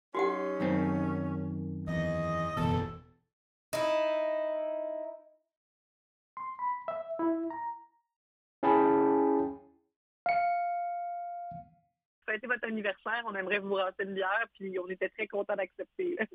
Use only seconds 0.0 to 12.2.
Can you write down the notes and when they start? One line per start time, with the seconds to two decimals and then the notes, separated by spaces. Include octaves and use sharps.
0.15 F#3 C#4 D#4 F#4 G4 F#5
0.60 F#2 D#3 C4
1.88 E2 D#5
2.57 F#1 E2 B2 A4
3.73 D#4 E4
6.37 C6
6.59 B5
6.88 E5
7.19 E4
7.50 A#5
8.63 C#4 E4 G#4 G5 A5 B5
10.26 F5 C#7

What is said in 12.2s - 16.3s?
fêter votre anniversaire, on aimerait vous brasser une bière, puis on était très contents d'accepter.